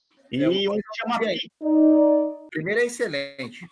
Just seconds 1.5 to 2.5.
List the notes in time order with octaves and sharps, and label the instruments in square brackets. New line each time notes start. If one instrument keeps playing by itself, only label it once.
[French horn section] D#4 D5